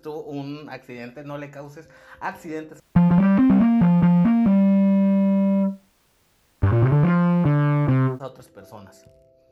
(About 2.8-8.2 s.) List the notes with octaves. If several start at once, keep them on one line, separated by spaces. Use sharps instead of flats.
F3
F3
G3
C4
G3
A#3
F3
F3
A#3
G3
G2
A#2
C3
D3
F3
D3
C3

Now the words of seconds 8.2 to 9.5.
a otras personas.